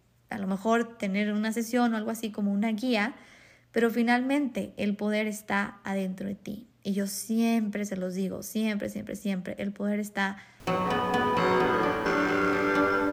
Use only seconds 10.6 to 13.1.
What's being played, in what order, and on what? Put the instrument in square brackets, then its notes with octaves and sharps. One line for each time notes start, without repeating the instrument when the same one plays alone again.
[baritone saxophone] B2 [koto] F#3
[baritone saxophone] C#3
[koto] B3
B3
[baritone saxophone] C#3
[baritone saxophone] B2 [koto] F#3
[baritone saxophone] G2 [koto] B3
[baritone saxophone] A2
[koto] D4
[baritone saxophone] G2 [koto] F#3
[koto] F#3
D4
D4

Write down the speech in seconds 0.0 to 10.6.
a lo mejor tener una sesión o algo así como una guía, pero finalmente el poder está adentro de ti. Y yo siempre se los digo, siempre, siempre, siempre, el poder está